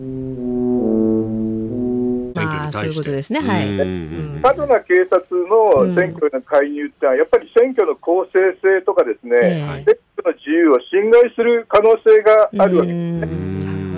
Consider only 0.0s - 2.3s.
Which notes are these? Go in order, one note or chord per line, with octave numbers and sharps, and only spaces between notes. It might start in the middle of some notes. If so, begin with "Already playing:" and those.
Already playing: C3
B2
A2
A2
B2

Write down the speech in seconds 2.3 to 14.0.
まあ、そういうことですね。はい。過度な警察の選挙への介入ってのは、やっぱり選挙の公正性とかですね、ええ。選挙の自由を侵害する可能性があるわけですね。